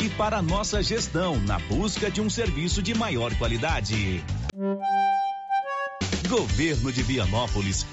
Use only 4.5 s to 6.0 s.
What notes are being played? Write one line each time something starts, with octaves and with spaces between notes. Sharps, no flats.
G3
G5
G5
C#5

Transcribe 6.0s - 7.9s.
Governo de Vianópolis,